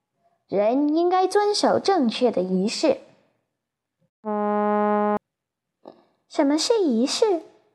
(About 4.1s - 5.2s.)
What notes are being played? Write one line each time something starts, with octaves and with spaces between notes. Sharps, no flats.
G#3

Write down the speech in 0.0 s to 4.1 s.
人应该遵守正确的仪式。